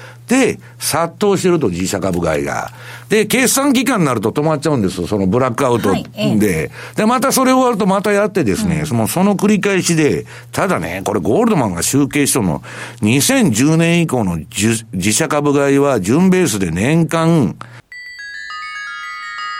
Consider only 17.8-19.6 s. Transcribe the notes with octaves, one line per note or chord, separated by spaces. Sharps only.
B6
B6
G#6
A6
D#6
C#7
G#6
F6
B6
A#6
D#6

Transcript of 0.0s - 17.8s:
で、殺到してると、自社株買いが。で、決算期間になると止まっちゃうんですよ、そのブラックアウトはいええで。で、またそれ終わるとまたやってですね、そのその繰り返しで、ただね、これゴールドマンが集計したの、2010年以降の自自社株買いは、純ベースで年間、